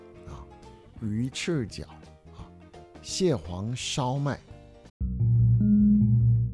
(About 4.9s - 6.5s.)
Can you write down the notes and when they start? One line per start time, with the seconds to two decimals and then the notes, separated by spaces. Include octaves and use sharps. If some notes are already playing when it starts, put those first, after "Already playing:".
5.01 B1
5.20 A#2
5.40 B1
5.61 G#3
5.81 B1
6.01 A#2
6.21 B1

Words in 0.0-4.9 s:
啊，鱼翅饺，啊，蟹黄烧麦，